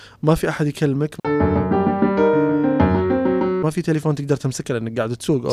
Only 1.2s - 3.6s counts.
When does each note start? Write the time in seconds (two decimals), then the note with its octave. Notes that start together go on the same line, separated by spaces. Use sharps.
1.25 D3 A4
1.40 F#2
1.56 F#2
1.71 G3 G4
1.87 G3
2.02 G3
2.17 D#4 A#4
2.33 D3
2.49 D3
2.64 C4
2.80 F#2
2.94 F#3
3.10 C4
3.25 F#3
3.41 F#3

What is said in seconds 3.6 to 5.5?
ما في تليفون تقدر تمسكه لأنك قاعد تسوق.